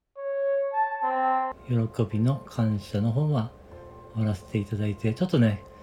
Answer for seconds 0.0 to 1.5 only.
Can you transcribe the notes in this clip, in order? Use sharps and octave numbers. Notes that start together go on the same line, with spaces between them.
C#5
A5
C4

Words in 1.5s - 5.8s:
喜びの感謝の方は終わらせていただいて、ちょっとね、